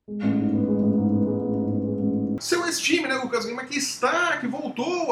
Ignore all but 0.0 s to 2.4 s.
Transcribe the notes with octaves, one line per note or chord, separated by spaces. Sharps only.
G#3
A1
G#2
B3
G#3
A1
G#2
B3
G#3
A1
G#2
B3
G#3
A1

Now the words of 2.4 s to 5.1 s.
seu ex-time, né? Lucas Lima, que está, que voltou